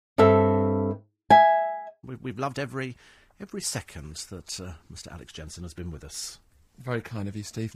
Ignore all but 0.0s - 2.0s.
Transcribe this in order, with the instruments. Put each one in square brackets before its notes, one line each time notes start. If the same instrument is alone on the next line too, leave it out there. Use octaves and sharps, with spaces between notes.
[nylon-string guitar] G2 C4 A4 E5 A5
E5 G#5